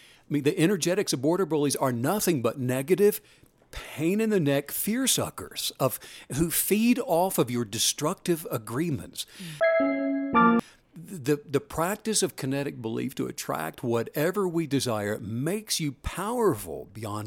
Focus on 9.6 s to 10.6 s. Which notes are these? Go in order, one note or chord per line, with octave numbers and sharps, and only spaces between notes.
E5 G#6 C7
C#4
F3 A#3 A5 D6 F6 A6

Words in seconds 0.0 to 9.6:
I mean, the energetics of border bullies are nothing but negative, pain in the neck fear suckers of who feed off of your destructive agreements.